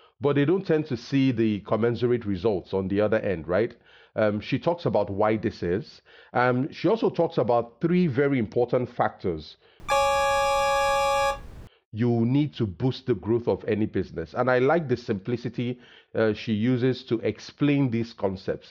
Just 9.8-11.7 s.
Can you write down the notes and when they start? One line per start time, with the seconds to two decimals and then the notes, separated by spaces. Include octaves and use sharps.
9.89 C#5 G#5 D6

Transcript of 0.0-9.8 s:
but they don't tend to see the commensurate results on the other end, right? Um, she talks about why this is. Um, she also talks about three very important factors